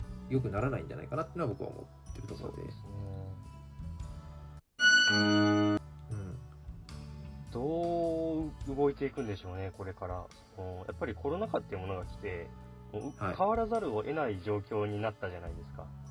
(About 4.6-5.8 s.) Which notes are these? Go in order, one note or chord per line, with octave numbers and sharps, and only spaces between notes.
F#6
G#2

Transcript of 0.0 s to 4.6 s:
良くならないんじゃないかなっていうのは僕は思ってるところでそうですね。